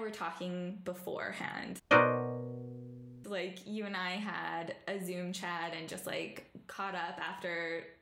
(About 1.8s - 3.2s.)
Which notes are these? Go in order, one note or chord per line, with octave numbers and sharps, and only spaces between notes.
B2 F#4 A#4 C5 D5 D#5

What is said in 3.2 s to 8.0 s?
Like, you and I had a Zoom chat and just like caught up after